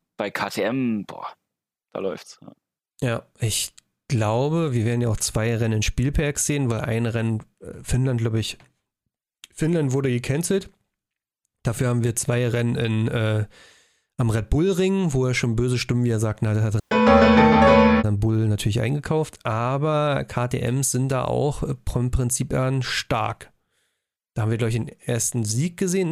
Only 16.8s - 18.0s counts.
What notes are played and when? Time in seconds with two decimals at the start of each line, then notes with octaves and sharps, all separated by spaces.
16.91 A3 B4
17.07 D#2 C#5
17.21 A3 B4
17.37 D#3 A4
17.52 D#2 A4
17.62 C#5
17.67 A3 B4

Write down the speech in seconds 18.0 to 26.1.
Red Bull natürlich eingekauft, aber KTMs sind da auch vom Prinzip an stark. Da haben wir, glaube ich, den ersten Sieg gesehen.